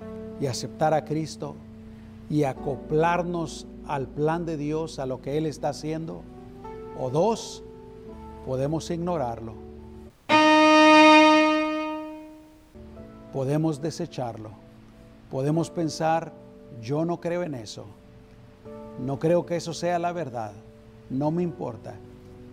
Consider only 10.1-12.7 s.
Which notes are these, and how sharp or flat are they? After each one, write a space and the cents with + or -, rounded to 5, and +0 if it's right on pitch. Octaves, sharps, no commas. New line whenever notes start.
D#4 -15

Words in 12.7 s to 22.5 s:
podemos desecharlo, podemos pensar, yo no creo en eso, no creo que eso sea la verdad, no me importa,